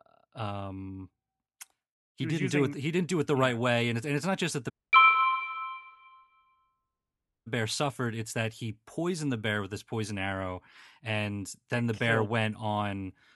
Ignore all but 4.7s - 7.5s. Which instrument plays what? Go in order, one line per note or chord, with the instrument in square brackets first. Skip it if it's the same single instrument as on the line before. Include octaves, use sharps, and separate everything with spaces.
[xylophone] C6 E6 D7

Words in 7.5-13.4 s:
bear suffered. It's that he poisoned the bear with this poison arrow, and then the bear went on